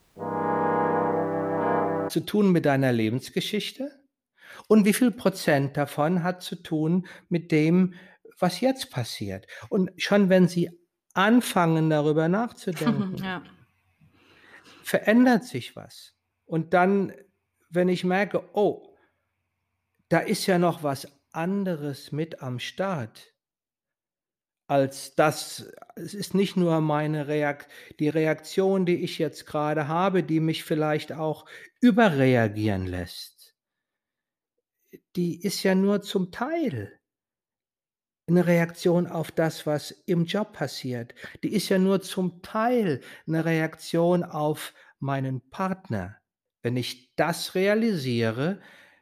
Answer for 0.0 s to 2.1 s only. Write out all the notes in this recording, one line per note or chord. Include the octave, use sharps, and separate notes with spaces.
G2 E3 G#3 A#3
G#3 A#3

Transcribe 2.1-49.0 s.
zu tun mit deiner Lebensgeschichte? Und wie viel Prozent davon hat zu tun mit dem, was jetzt passiert? Und schon wenn Sie anfangen, darüber nachzudenken, ja. Verändert sich was. Und dann, wenn ich merke, oh, da ist ja noch was anderes mit am Start, als das, es ist nicht nur meine Reakt, die Reaktion, die ich jetzt gerade habe, die mich vielleicht auch überreagieren lässt. Die ist ja nur zum Teil eine Reaktion auf das, was im Job passiert. Die ist ja nur zum Teil eine Reaktion auf meinen Partner. Wenn ich das realisiere,